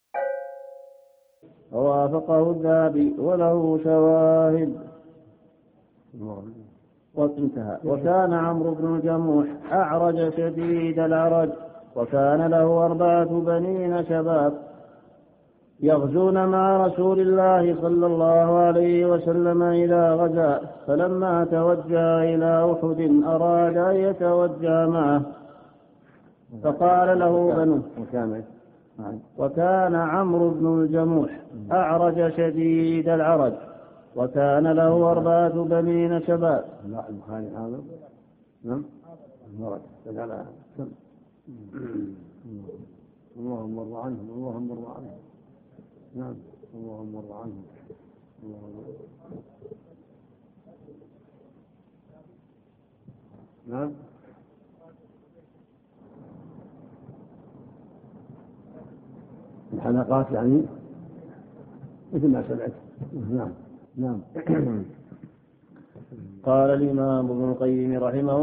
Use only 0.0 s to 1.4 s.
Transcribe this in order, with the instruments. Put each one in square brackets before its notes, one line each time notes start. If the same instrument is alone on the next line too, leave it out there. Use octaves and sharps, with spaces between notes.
[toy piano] C5 C#5 F5 G#5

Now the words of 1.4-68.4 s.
ووافقه الذهبي وله شواهد. وانتهى. وكان عمرو بن الجموح أعرج شديد العرج. وكان له أربعة بنين شباب يغزون مع رسول الله صلى الله عليه وسلم إلى غزاء فلما توجه إلى أحد أراد أن يتوجه معه. فقال له بنو وكان عمرو بن الجموح أعرج شديد العرج وكان له أربعة بنين شباب. لا البخاري هذا. نعم. اللهم مر عنهم اللهم مر عنهم. نعم اللهم مر عنهم. اللهم نعم. الحلقات يعني مثل ما سمعت. نعم نعم. قال الإمام ابن القيم رحمه